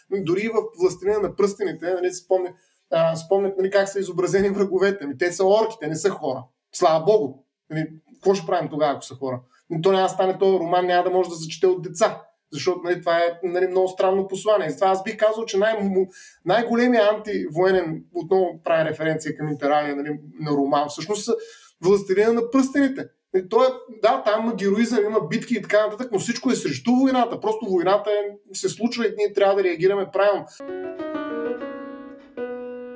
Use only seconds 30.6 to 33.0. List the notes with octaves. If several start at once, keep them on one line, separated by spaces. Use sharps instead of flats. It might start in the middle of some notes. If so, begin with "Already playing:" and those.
Already playing: C#4
F#4
E4
D#4
D4
A#3
B3
C#4
B3